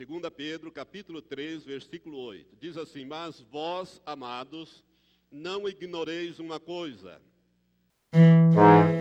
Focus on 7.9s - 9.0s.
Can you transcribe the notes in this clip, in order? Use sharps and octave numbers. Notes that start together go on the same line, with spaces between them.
E3
G#2 E3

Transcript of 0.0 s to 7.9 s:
Pedro, capítulo 3, versículo 8. Diz assim: Mas vós, amados, não ignoreis uma coisa,